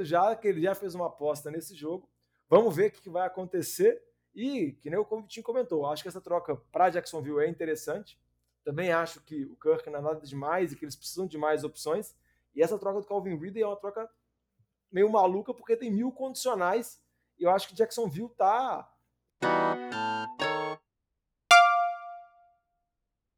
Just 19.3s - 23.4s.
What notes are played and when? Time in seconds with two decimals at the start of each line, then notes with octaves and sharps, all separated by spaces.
19.42 E3 G3 B3 D#4 F#4
19.92 A2 A5 F6 G6
20.39 D#3 A4 C#5 A#5 C#6
21.51 F5 D6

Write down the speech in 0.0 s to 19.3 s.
já, que ele já fez uma aposta nesse jogo. Vamos ver o que vai acontecer. E, que nem o Convitinho comentou, acho que essa troca para Jacksonville é interessante. Também acho que o Kirk não é nada demais e que eles precisam de mais opções. E essa troca do Calvin Ridley é uma troca meio maluca porque tem mil condicionais eu acho que Jacksonville tá